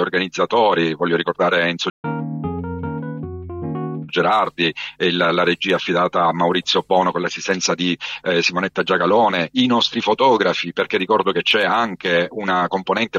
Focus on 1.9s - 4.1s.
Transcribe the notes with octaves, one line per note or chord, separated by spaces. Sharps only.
D#3 A#3 C#4 A#4
F2 G#4
A#4
D#3 A#3 C#4 A#4
B4
F2 F#4
F4
D#3 A#3 C#4
F#4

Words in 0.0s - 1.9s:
organizzatori, voglio ricordare Enzo